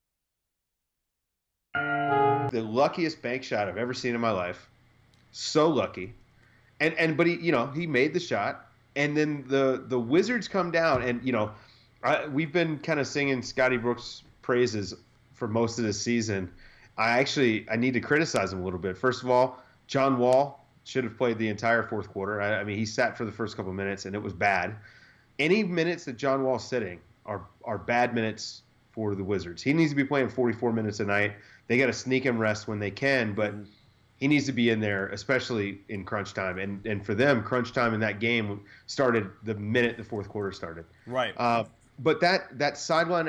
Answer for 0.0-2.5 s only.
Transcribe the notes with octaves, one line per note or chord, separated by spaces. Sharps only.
D3 F5
B2 G#4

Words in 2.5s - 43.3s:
the luckiest bank shot I've ever seen in my life. So lucky, and and but he you know he made the shot, and then the the Wizards come down, and you know I, we've been kind of singing Scotty Brooks praises for most of the season. I actually I need to criticize him a little bit. First of all, John Wall should have played the entire fourth quarter. I, I mean, he sat for the first couple minutes and it was bad. Any minutes that John Wall's sitting are are bad minutes for the Wizards. He needs to be playing 44 minutes a night. They got to sneak him rest when they can, but mm-hmm. he needs to be in there, especially in crunch time. And and for them, crunch time in that game started the minute the fourth quarter started. Right. Uh, but that that sideline